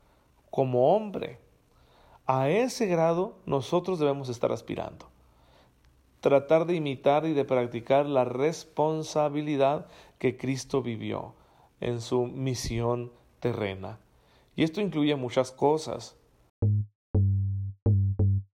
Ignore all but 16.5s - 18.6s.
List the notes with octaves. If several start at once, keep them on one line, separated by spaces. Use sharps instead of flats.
G#2
G2
G#2
G2
G2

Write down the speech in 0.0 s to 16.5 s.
como hombre. A ese grado nosotros debemos estar aspirando. Tratar de imitar y de practicar la responsabilidad que Cristo vivió en su misión terrena. Y esto incluye muchas cosas,